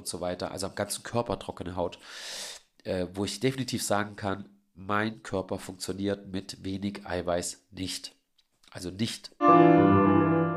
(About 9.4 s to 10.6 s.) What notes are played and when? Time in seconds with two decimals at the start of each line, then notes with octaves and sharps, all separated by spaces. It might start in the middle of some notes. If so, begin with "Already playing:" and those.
Already playing: D4 F4
9.48 E3
9.62 E3
9.77 G2
9.92 G2
10.05 E3
10.21 E3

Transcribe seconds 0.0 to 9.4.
so weiter, also am ganzen Körper trockene Haut, äh, wo ich definitiv sagen kann, mein Körper funktioniert mit wenig Eiweiß nicht. Also nicht